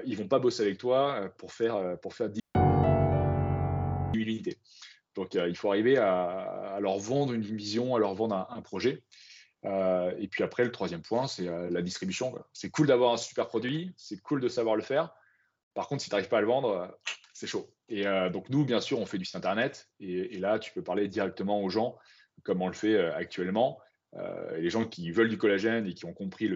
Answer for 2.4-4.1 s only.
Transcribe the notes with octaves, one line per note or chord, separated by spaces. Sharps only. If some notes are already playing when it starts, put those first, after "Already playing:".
F#1 E2 D3 F#3 A#3 F#5
E5
D5